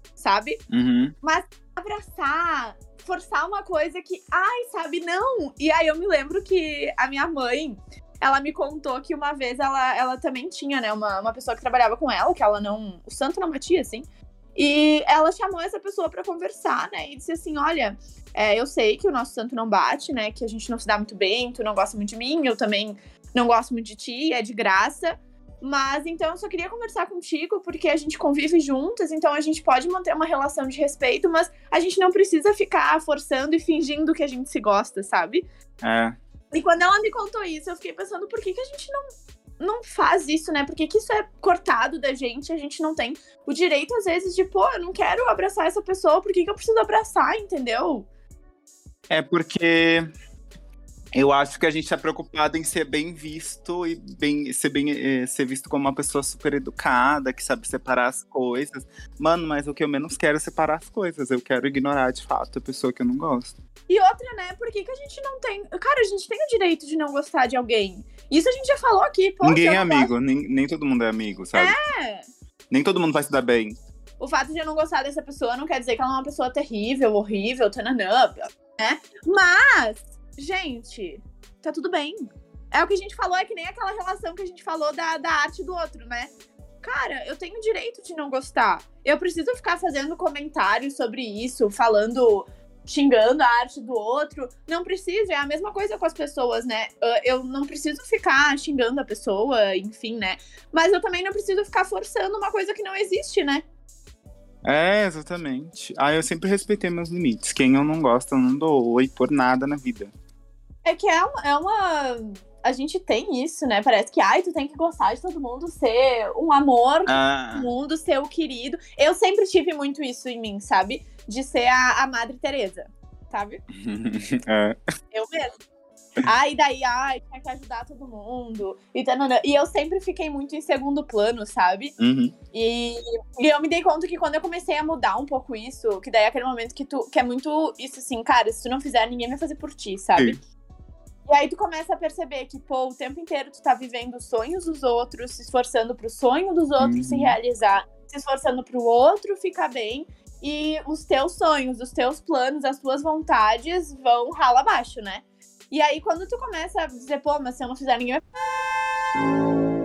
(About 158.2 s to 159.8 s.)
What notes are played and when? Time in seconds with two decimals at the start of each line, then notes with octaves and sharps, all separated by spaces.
158.36 C5 A5
159.15 A1 C#4